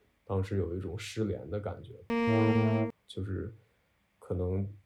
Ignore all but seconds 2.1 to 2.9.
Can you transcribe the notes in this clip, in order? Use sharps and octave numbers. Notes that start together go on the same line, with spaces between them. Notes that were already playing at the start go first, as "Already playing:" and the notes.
Already playing: A#3
A2
A2